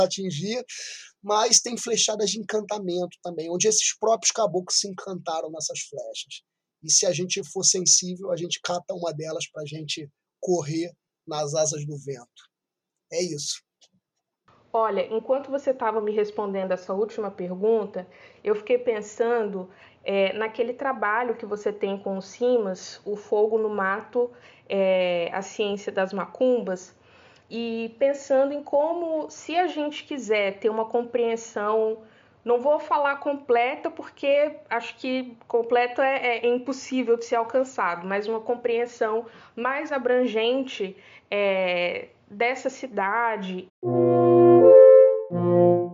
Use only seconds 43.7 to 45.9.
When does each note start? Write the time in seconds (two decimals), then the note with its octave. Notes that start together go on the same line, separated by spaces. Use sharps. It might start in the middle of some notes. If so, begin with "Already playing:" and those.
43.84 B2 F4
44.60 A4 C5
45.32 A#2 F3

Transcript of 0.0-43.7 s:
atingir, mas tem flechadas de encantamento também, onde esses próprios caboclos se encantaram nessas flechas. E se a gente for sensível, a gente cata uma delas para a gente correr nas asas do vento. É isso. Olha, enquanto você estava me respondendo essa última pergunta, eu fiquei pensando é, naquele trabalho que você tem com o Simas, o Fogo no Mato, é, a Ciência das Macumbas, e pensando em como, se a gente quiser ter uma compreensão, não vou falar completa, porque acho que completa é, é impossível de ser alcançado, mas uma compreensão mais abrangente é, dessa cidade